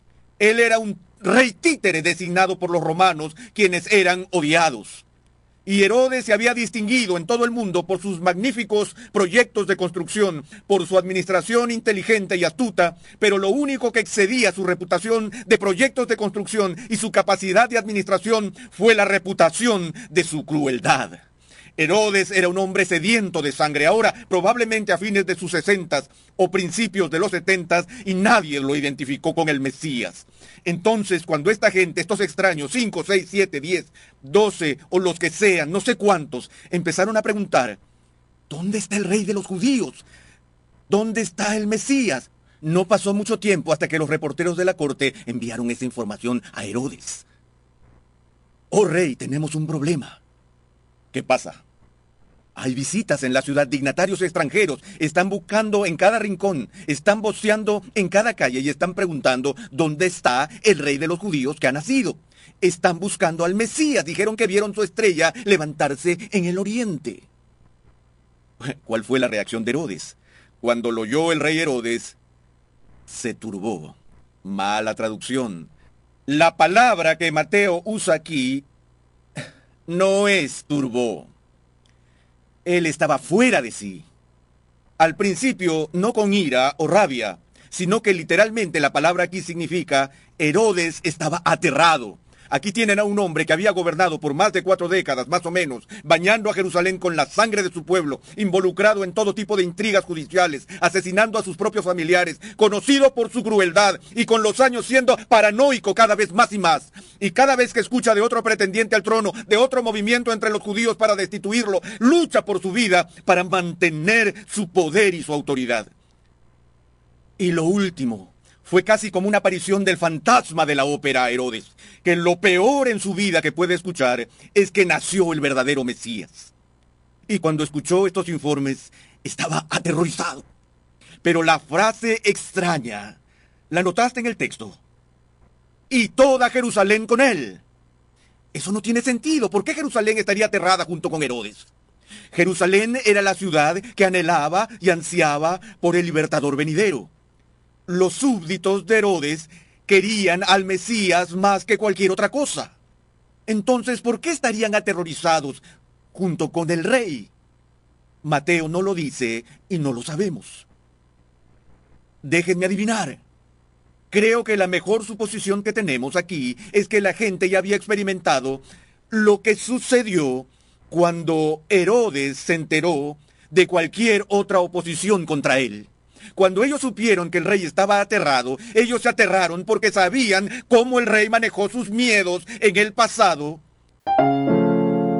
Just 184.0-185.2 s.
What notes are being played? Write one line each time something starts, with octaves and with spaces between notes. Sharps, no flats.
G5
C#3 F5
F3 A3 C#4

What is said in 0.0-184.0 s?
Él era un rey títere designado por los romanos, quienes eran odiados. Y Herodes se había distinguido en todo el mundo por sus magníficos proyectos de construcción, por su administración inteligente y astuta, pero lo único que excedía su reputación de proyectos de construcción y su capacidad de administración fue la reputación de su crueldad. Herodes era un hombre sediento de sangre, ahora probablemente a fines de sus sesentas o principios de los setentas, y nadie lo identificó con el Mesías. Entonces, cuando esta gente, estos extraños, 5, 6, 7, 10, 12 o los que sean, no sé cuántos, empezaron a preguntar, ¿dónde está el rey de los judíos? ¿Dónde está el Mesías? No pasó mucho tiempo hasta que los reporteros de la corte enviaron esa información a Herodes. Oh rey, tenemos un problema. ¿Qué pasa? Hay visitas en la ciudad, dignatarios extranjeros, están buscando en cada rincón, están voceando en cada calle y están preguntando dónde está el rey de los judíos que ha nacido. Están buscando al Mesías, dijeron que vieron su estrella levantarse en el oriente. ¿Cuál fue la reacción de Herodes? Cuando lo oyó el rey Herodes, se turbó. Mala traducción. La palabra que Mateo usa aquí no es turbó. Él estaba fuera de sí. Al principio, no con ira o rabia, sino que literalmente la palabra aquí significa Herodes estaba aterrado. Aquí tienen a un hombre que había gobernado por más de cuatro décadas, más o menos, bañando a Jerusalén con la sangre de su pueblo, involucrado en todo tipo de intrigas judiciales, asesinando a sus propios familiares, conocido por su crueldad y con los años siendo paranoico cada vez más y más. Y cada vez que escucha de otro pretendiente al trono, de otro movimiento entre los judíos para destituirlo, lucha por su vida para mantener su poder y su autoridad. Y lo último, fue casi como una aparición del fantasma de la ópera Herodes, que lo peor en su vida que puede escuchar es que nació el verdadero Mesías. Y cuando escuchó estos informes, estaba aterrorizado. Pero la frase extraña, la notaste en el texto. Y toda Jerusalén con él. Eso no tiene sentido. ¿Por qué Jerusalén estaría aterrada junto con Herodes? Jerusalén era la ciudad que anhelaba y ansiaba por el libertador venidero los súbditos de Herodes querían al Mesías más que cualquier otra cosa. Entonces, ¿por qué estarían aterrorizados junto con el rey? Mateo no lo dice y no lo sabemos. Déjenme adivinar. Creo que la mejor suposición que tenemos aquí es que la gente ya había experimentado lo que sucedió cuando Herodes se enteró de cualquier otra oposición contra él. Cuando ellos supieron que el rey estaba aterrado, ellos se aterraron porque sabían cómo el rey manejó sus miedos en el pasado